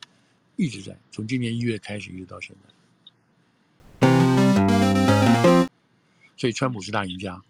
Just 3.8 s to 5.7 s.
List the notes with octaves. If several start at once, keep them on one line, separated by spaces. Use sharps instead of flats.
C3 E3
F3
G3
G2
A#3
C4
C4
G#2 C#4
A#2 C4
A#3
F3 C4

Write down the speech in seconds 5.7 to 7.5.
所以川普是大赢家。